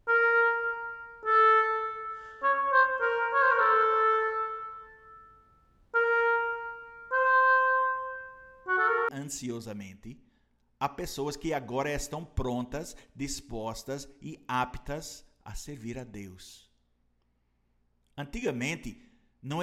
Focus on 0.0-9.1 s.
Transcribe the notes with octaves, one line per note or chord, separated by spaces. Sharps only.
A#4
A4
C#5
C5
A#4
C#5
C5
A#4
A4
A#4
C5
F#4
A4
A#4